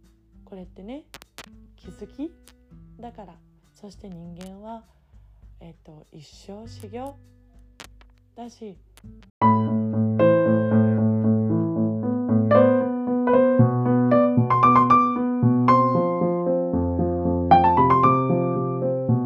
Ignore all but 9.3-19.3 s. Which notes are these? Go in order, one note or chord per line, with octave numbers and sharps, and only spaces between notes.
A2 B5
A2
A2
E3 C5
A2
A2
A2
A2
E3
A2
B3
A2
D5
B3 C5
B3
B3
B4
B3 C5
B2
B3
B3 D5
B2
C6
B3 D6
C6
B3 D6
B3
B2
C4 C6
F3
F3
C4
F2
F3
F2
F3 G5
A5
C3 B5
C6
C3 D6
F3
C3
C4
B2